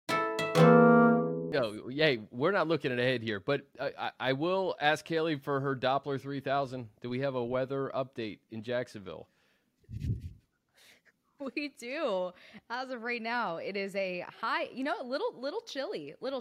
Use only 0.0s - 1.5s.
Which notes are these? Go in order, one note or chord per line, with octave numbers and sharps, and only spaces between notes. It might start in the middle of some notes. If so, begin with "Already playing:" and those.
E4 A4
E5
E2 A#3 C4 A4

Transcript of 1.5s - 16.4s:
Know, yeah, we're not looking ahead here. But I, I, I will ask Haley for her Doppler 3000. Do we have a weather update in Jacksonville? We do. As of right now, it is a high, you know, a little little chilly, little